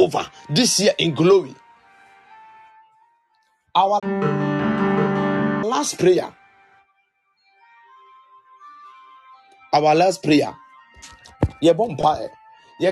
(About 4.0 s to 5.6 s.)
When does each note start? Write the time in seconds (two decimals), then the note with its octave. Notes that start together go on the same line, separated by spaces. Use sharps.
4.03 G3
4.22 D3
4.40 D4
4.59 D2
4.78 G3
4.97 D3
5.15 D4
5.34 D2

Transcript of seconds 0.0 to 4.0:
over this year in glory. Our